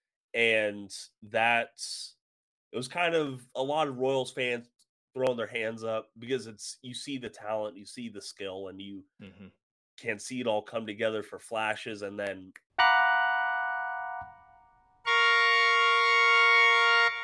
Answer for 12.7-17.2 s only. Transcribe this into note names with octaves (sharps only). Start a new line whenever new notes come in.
F5 F#5 A#5 B5 D6 F#6
A#4 F5 C#6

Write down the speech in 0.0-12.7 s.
and that's it was kind of a lot of Royals fans throwing their hands up because it's you see the talent, you see the skill, and you mm-hmm. can see it all come together for flashes, and then